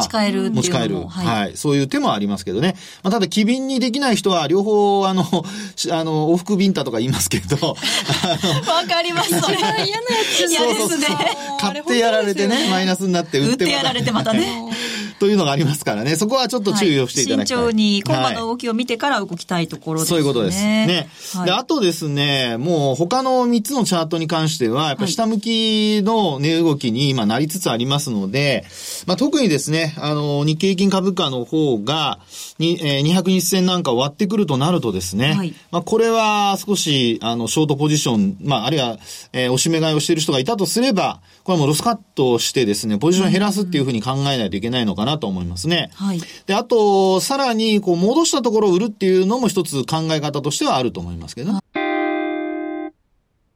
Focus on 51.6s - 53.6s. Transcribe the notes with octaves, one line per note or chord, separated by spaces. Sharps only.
D#4 F4 G4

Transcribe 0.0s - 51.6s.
持ち帰る持ち帰る。はい、はい。そういう手もありりますけどね。まあ、ただ、機敏にできない人は、両方、あの、あの、往復ビンタとか言いますけど。わかります。それは嫌なやつ嫌ですね。買ってやられてね、マイナスになって売ってやられてまたね。というのがありますからね。そこはちょっと注意をしていただきたい。はい、慎重に、今晩の動きを見てから動きたいところですね。そういうことです。ね。はい、で、あとですね、もう他の3つのチャートに関しては、やっぱ下向きの値動きに今なりつつありますので、まあ、特にですね、あの、日経平均株価の方が、に、えー、200日線なんか割ってくるとなるとですね、はい、まあ、これは少し、あの、ショートポジション、まあ、あるいは、えー、おしめ買いをしている人がいたとすれば、これはもうロスカットしてですね、ポジション減らすっていうふうに考えないといけないのかなと思いますね。はい。で、あと、さらに、こう、戻したところを売るっていうのも一つ考え方としてはあると思いますけどね。